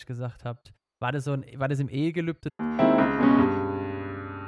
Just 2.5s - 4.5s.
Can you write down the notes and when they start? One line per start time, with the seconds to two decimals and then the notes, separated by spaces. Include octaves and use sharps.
2.59 D#2
2.79 D#3 G#3 C4 E4
2.98 C#2
3.18 B2 G#3 C#4
3.38 G2